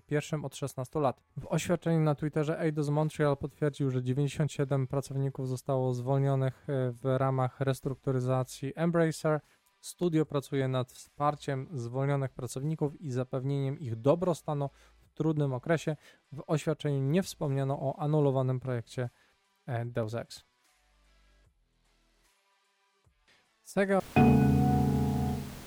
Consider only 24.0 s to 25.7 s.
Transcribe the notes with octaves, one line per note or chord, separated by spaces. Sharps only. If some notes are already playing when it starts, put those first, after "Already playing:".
E1 D#2 C#3 A4 F#5 D#7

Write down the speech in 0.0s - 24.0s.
pierwszym od 16 lat. W oświadczeniu na Twitterze Eidos Montreal potwierdził, że 97 pracowników zostało zwolnionych e, w ramach restrukturyzacji Embracer, Studio pracuje nad wsparciem zwolnionych pracowników i zapewnieniem ich dobrostanu w trudnym okresie. W oświadczeniu nie wspomniano o anulowanym projekcie e, Deus Ex. Sega